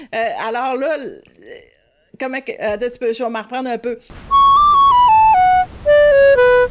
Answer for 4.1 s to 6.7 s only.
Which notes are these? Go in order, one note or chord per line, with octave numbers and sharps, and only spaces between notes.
C#6
D6
C#6
B5
A5
F#5
D5
C#5
B4